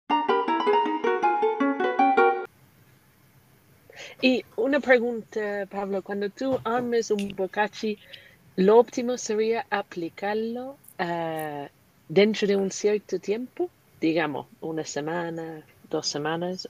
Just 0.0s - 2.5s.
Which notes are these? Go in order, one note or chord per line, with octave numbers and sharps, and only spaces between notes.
D4 A#5
G4 A#4 B5
E4 A#5
B5
G#4 B4
A#5
D#4
F#4 A#4
F4 G#5
A4
C#4
F#4 B4
C#4 G5
F#4 A#4 G5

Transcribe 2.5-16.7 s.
Y una pregunta, Pablo, cuando tú armes un bocachi, lo óptimo sería aplicarlo ah, dentro de un cierto tiempo, digamos, una semana, dos semanas,